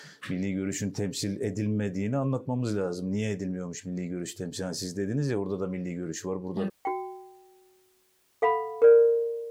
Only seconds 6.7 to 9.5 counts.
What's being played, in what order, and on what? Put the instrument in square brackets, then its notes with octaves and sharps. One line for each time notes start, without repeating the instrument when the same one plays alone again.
[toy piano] F#4 G5
A4 F5 F#5 B5
A#4 D5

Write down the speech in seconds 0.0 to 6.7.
Milli görüşün temsil edilmediğini anlatmamız lazım. Niye edilmiyormuş milli görüş temsil? Yani siz dediniz ya orada da milli görüş var, burada Evet.